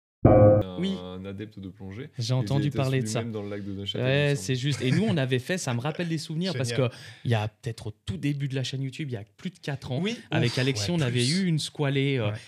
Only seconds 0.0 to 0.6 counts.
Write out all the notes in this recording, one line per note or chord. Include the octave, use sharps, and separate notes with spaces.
G#2